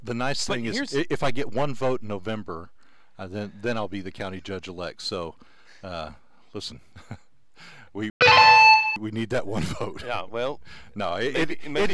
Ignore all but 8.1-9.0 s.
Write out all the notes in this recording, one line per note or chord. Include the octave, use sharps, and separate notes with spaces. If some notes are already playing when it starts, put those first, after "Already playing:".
B4
A5
C6
A5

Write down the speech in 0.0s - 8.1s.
the nice thing is, if I get one vote in November, uh, then then I'll be the county judge elect. So, uh, listen. we,